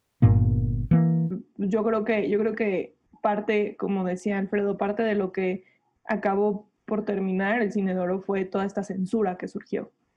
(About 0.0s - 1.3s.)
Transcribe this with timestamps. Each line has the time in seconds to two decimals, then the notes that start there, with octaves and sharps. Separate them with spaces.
0.22 G1 G2 A#2 A#3
0.91 E3 A#3